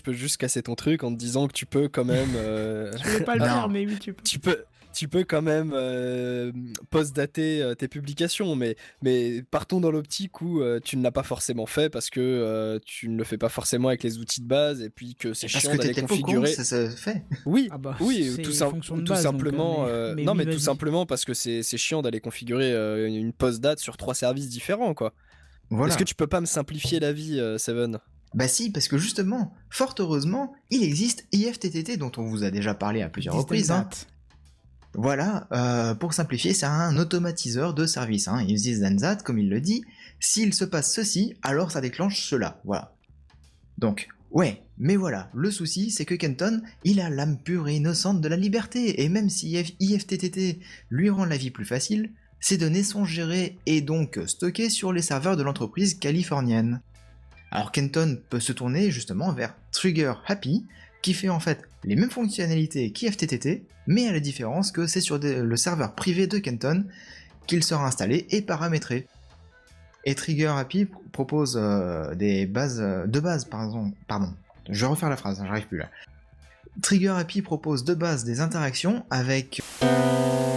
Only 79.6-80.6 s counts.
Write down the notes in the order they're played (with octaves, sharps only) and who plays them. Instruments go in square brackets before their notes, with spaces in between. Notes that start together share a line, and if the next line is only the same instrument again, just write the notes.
[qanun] C3 B3 C4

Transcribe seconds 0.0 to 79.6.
peux juste casser ton truc en te disant que tu peux quand même. euh, Je voulais pas le Non. faire, mais oui, tu peux. tu peux. Tu peux quand même euh, post-dater euh, tes publications, mais, mais partons dans l'optique où euh, tu ne l'as pas forcément fait parce que euh, tu ne le fais pas forcément avec les outils de base et puis que c'est chiant d'aller configurer. ça se fait. Oui, Ah bah, oui, c'est tout, sim- base, simplement. euh, mais- non, mais tout simplement parce que c'est chiant d'aller configurer euh, une post-date sur trois services différents, quoi. Voilà. Est-ce que tu peux pas me simplifier la vie, euh, Seven? Bah si, parce que justement, fort heureusement, il existe IFTTT dont on vous a déjà parlé à plusieurs reprises. hein. Voilà, euh, pour simplifier, c'est un automatiseur de service. Hein. If this comme il le dit, s'il se passe ceci, alors ça déclenche cela. Voilà. Donc, ouais, mais voilà, le souci, c'est que Kenton, il a l'âme pure et innocente de la liberté, et même si IF- IFTTT lui rend la vie plus facile, ces données sont gérées et donc stockées sur les serveurs de l'entreprise californienne. Alors Kenton peut se tourner justement vers Trigger Happy, qui fait en fait les mêmes fonctionnalités qu'IFTTT, mais à la différence que c'est sur le serveur privé de Kenton qu'il sera installé et paramétré. Et Trigger pr- propose euh, des bases euh, de base, pardon. Je vais la phrase, hein, j'arrive plus là. Trigger Happy propose de base des interactions avec